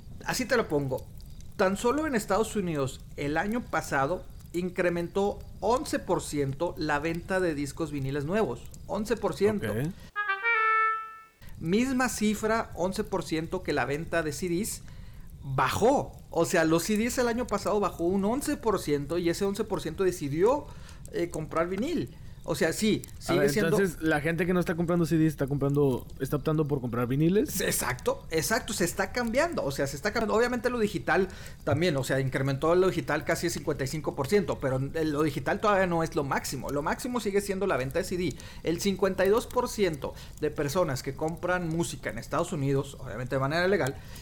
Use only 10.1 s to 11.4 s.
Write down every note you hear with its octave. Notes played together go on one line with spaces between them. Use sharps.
G#4
G4
A#4
A4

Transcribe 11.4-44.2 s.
Misma cifra, 11% que la venta de CDs bajó. O sea, los CDs el año pasado bajó un 11% y ese 11% decidió eh, comprar vinil. O sea, sí, sigue siendo. Entonces, la gente que no está comprando CDs está comprando, está optando por comprar viniles. Exacto, exacto, se está cambiando. O sea, se está cambiando. Obviamente lo digital también, o sea, incrementó lo digital casi el 55%, pero lo digital todavía no es lo máximo. Lo máximo sigue siendo la venta de CD. El 52% de personas que compran música en Estados Unidos, obviamente de manera legal,